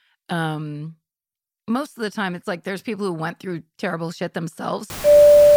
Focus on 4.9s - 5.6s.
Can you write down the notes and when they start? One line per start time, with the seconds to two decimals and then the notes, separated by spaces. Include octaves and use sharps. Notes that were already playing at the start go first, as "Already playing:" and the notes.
5.04 D5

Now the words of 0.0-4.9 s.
um, most of the time, it's like there's people who went through terrible shit themselves.